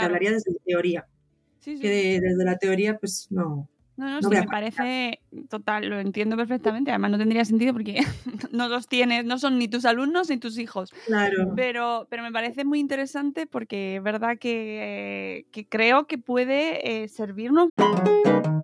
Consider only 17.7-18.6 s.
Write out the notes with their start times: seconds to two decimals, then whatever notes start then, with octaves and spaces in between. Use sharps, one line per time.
17.79 F2 G#3 F4 B5 C6
17.93 F3 F#3
18.06 G#4
18.24 C#3 G3 A#3 D#4 B4
18.44 D#3